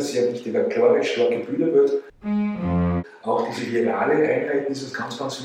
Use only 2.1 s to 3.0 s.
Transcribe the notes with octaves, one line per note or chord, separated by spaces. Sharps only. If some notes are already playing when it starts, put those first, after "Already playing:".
G#3
F2 F3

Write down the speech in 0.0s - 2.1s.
sehr wichtig, eine klare, starke Bilderwelt.